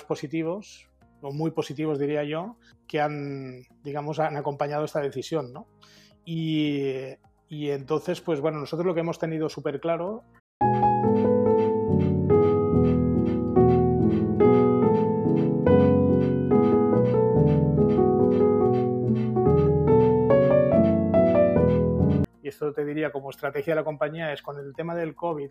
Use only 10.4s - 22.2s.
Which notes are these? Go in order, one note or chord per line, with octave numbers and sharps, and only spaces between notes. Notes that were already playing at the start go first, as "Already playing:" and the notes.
B2 G#3 B3 G#5
G#5
G#2 G#3 B3 A4
B4
A2 G#3 B3 A4
F#2 D3 F#3 A3
G#2 E3 G#3 B3 G#4
E2 B2 G#3 B3
A2 F#3 B3
E2 B2 A3 F#4
G#2 E3 A3
B2 F#3 B3 G#4
A2 E3 G#3 B3 A4
C#3 E3 G#3 B3
F#2 C#3 G#3 B3 B4
C#3 F#3 B3
A2 G#3 B3 G#4
G#4
B2 F#3 A3 B4
A4
E2 D3 G#3 B3
A2 G#3 B3 G#4
F#4
G#2 F#3 B3 G#4
G#4
B2 G#3 B3 F#4
B2 A3
F#4
E2 D3 F#3 G#4
G#4
B2 F#3 B3 A4
C#3 F#3 B3 C#5
D5
F#2 E3 A3 E5
A2 F#3 B3 E5
D5
E2 B2 G#3 B4
F#2 D3 G#3